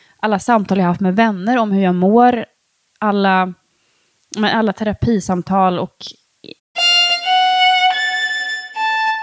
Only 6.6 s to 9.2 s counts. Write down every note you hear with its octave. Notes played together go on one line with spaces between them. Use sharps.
F5
F#5
A6
A5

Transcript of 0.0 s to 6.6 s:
alla samtal jag har haft med vänner om hur jag mår, alla, men alla terapisamtal och